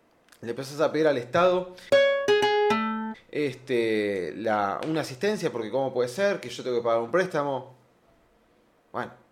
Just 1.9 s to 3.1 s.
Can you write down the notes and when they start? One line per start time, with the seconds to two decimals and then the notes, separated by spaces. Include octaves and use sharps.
1.92 C#5
2.28 G#4
2.42 G#4
2.70 A3